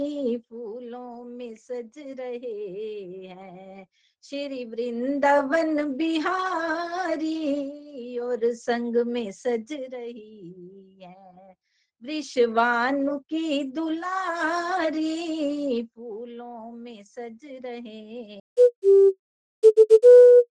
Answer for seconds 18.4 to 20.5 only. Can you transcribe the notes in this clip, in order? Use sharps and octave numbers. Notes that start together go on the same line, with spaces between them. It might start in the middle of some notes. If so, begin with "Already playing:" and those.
B4
G4
A4
A4
A4
B4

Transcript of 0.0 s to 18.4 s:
फूलों में सज रहे हैं। श्री वृंदावन बिहारी, और संग में सज रही है। वृषवानु की दुलारी, फूलों में सज रहे